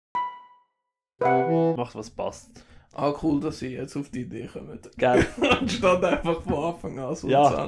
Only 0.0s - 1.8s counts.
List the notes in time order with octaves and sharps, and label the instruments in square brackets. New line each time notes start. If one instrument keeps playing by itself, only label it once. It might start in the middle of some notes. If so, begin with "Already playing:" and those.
[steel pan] B5
[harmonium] C3 [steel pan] B4 E5 F#5
[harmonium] E3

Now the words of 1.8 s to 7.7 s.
macht, was passt. Ah, cool, dass sie jetzt auf die Idee kommen. Gell? Anstatt einfach von Anfang an so Ja,